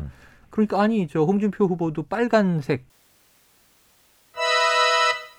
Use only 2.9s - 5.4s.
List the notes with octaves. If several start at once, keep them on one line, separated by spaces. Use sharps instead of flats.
B4 D#5 E5 B5 E6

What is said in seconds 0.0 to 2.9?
음. 그러니까 아니 저 홍준표 후보도 빨간색